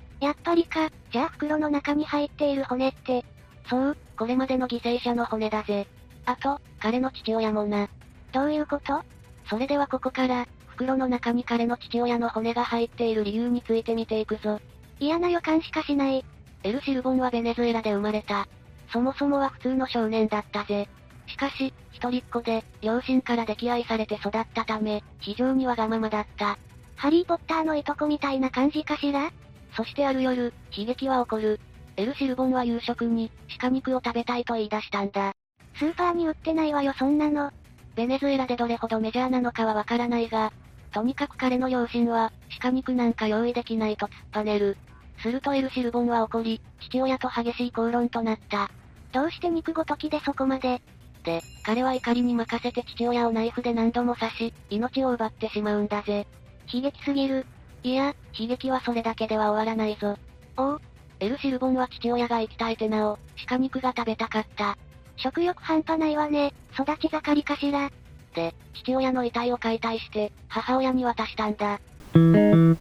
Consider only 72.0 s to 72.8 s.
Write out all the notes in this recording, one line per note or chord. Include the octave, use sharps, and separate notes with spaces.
E3
G#3 D#4
E3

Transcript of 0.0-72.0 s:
やっぱりか、じゃあ袋の中に入っている骨って。そう、これまでの犠牲者の骨だぜ。あと、彼の父親もな。どういうこと？それではここから、袋の中に彼の父親の骨が入っている理由について見ていくぞ。嫌な予感しかしない。エル・シルボンはベネズエラで生まれた。そもそもは普通の少年だったぜ。しかし、一人っ子で、両親から溺愛されて育ったため、非常にわがままだった。ハリーポッターのいとこみたいな感じかしら？そしてある夜、悲劇は起こる。エル・シルボンは夕食に、鹿肉を食べたいと言い出したんだ。スーパーに売ってないわよそんなの。ベネズエラでどれほどメジャーなのかはわからないが、とにかく彼の両親は、鹿肉なんか用意できないと突っぱねる。するとエル・シルボンは怒り、父親と激しい口論となった。どうして肉ごときでそこまで？で、彼は怒りに任せて父親をナイフで何度も刺し、命を奪ってしまうんだぜ。悲劇すぎる。いや、悲劇はそれだけでは終わらないぞ。おうエル・シルボンは父親が生きたいてなお、鹿肉が食べたかった。食欲半端ないわね、育ち盛りかしら。で、父親の遺体を解体して、母親に渡したんだ。